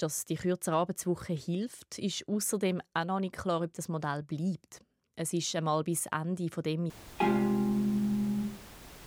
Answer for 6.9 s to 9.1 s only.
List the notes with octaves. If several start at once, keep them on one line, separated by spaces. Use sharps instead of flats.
C3 G3 G#3 F4 G4 G#5